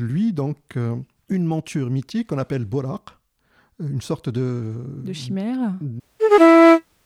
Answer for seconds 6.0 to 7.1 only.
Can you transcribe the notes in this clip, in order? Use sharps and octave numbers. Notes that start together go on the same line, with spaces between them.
A4
G#4
E4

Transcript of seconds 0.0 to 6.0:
lui donc euh, une monture mythique qu'on appelle Borak, une sorte de. De chimère.